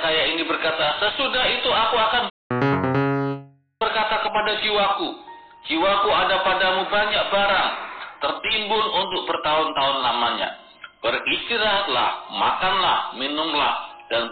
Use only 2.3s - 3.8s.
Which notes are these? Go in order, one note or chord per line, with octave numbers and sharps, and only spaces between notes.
B2
C#3
F#2
C3
C#3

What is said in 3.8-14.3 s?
berkata kepada jiwaku, jiwaku ada padamu banyak barang, tertimbun untuk bertahun-tahun lamanya. Beristirahatlah, makanlah, minumlah, dan